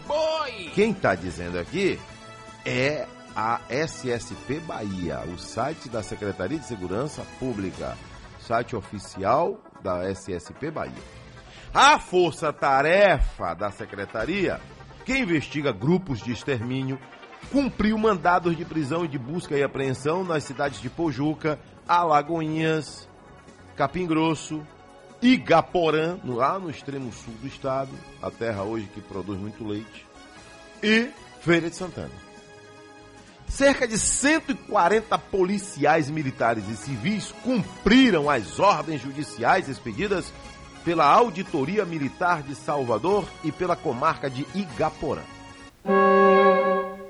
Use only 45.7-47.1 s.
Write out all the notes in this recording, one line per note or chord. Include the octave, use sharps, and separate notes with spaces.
G3 C#5